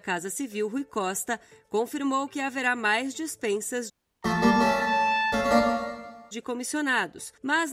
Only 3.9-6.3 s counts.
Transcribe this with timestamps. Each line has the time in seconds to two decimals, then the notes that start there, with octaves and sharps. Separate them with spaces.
4.24 F3 A3 A5
4.42 G3 A#3
4.60 A3 C#4
4.79 A5
5.32 A3 C#4 F5
5.45 C#4
5.51 A#3 D4